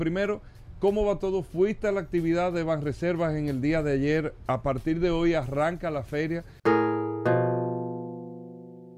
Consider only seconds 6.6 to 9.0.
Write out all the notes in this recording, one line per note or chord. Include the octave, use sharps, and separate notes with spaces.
A2 G#4 A#4
B2 F3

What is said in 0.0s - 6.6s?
Primero, ¿cómo va todo? ¿Fuiste a la actividad de Banreservas en el día de ayer? A partir de hoy arranca la feria